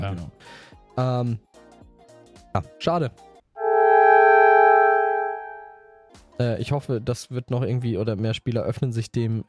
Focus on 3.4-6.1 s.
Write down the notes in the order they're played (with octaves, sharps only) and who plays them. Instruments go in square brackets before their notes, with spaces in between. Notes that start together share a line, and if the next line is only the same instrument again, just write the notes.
[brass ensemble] G#4 A4 E5 G5 G#5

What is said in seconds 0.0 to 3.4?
ja. Genau. Ähm, ja, schade.